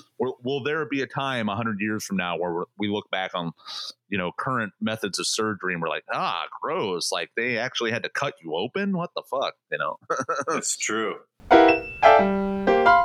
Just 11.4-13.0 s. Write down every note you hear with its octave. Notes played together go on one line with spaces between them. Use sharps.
E4 G4 A#4 B4 F5 F#5
E7
A4 D5 E5 F5 G5 G#5
G3
A#3 G4 C5
F5 B5 C6 F6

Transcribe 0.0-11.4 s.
will, will there be a time 100 years from now where we look back on you know current methods of surgery and we're like ah gross like they actually had to cut you open? What the fuck? You know? That's true.